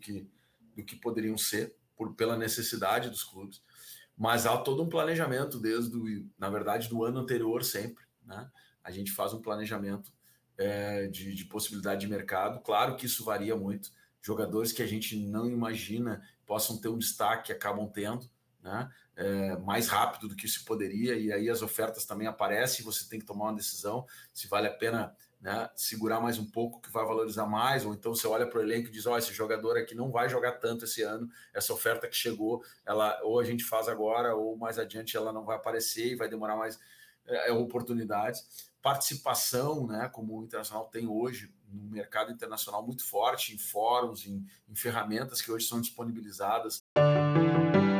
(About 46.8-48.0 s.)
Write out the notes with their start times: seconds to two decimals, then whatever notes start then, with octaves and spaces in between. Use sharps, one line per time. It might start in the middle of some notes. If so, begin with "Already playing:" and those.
46.96 D3 D4
47.15 D3
47.35 E3
47.55 E3
47.74 G3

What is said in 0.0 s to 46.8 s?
que, do que poderiam ser, por, pela necessidade dos clubes. Mas há todo um planejamento desde, na verdade, do ano anterior sempre, né? a gente faz um planejamento é, de, de, possibilidade de mercado. Claro que isso varia muito. Jogadores que a gente não imagina possam ter um destaque, acabam tendo, né? É, mais rápido do que se poderia, e aí as ofertas também aparecem, você tem que tomar uma decisão se vale a pena né, segurar mais um pouco, que vai valorizar mais, ou então você olha para o elenco e diz: Ó, oh, esse jogador aqui não vai jogar tanto esse ano, essa oferta que chegou, ela ou a gente faz agora, ou mais adiante ela não vai aparecer e vai demorar mais é, oportunidades participação, né, como o Internacional tem hoje no mercado internacional muito forte, em fóruns, em, em ferramentas que hoje são disponibilizadas